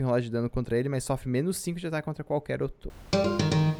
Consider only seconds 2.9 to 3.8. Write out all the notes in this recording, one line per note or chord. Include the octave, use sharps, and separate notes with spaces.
G3
F4
D#3
D#3